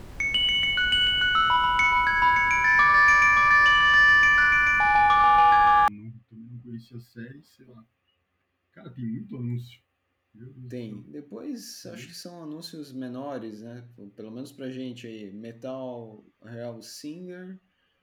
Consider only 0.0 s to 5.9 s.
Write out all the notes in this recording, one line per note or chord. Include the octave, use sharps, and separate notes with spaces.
C#7
F#7
C#7
C#7
F#6
F#7
F#7
F#6
E6
B5
B5
C#7
B5
G#6
B5
C#7
D7
A6
D6
A6
D7
D7
D6
A6
F#7
A6
A6
A6
D7
F#6
D7
D7
G#5
G#5
D6
G#5
G#5
G#6
D6